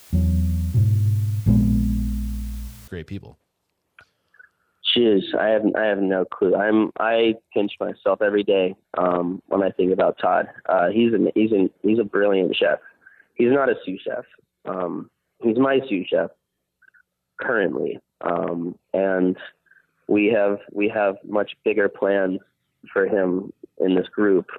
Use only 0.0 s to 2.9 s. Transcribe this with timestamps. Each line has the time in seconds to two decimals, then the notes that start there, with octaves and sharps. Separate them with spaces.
0.13 E2 F#3
0.74 G#2 B2
1.46 A#1 A#2 G#3 B3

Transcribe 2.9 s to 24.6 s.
great people? Jeez, I have I have no clue. I'm I pinch myself every day um, when I think about Todd. Uh, he's a he's a he's a brilliant chef. He's not a sous chef. Um, he's my sous chef currently, um, and we have we have much bigger plans for him in this group.